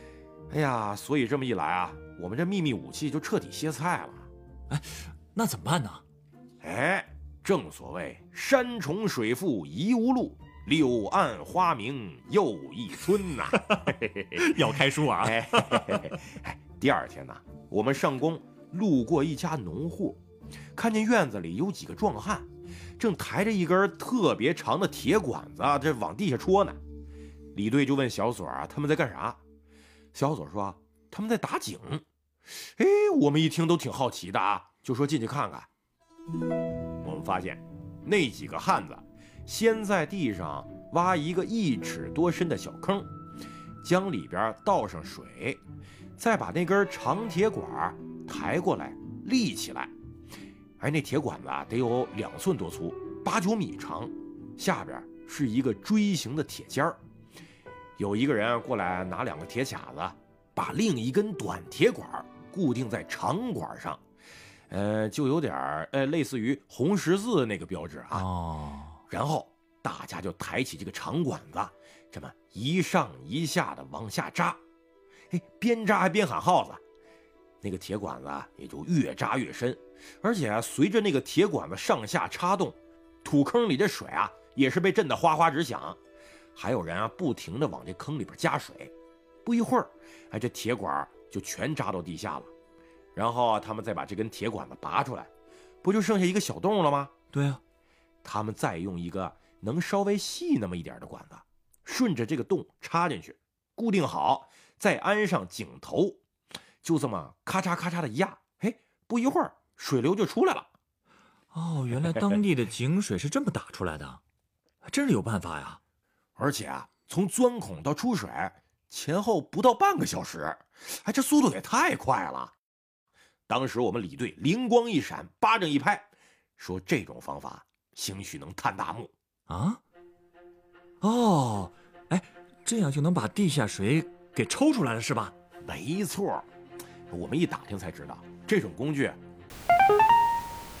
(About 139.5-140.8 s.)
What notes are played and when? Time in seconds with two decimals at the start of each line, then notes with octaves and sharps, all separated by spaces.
139.70 F5
139.79 G5
139.89 G#4
139.99 A5
140.09 A#5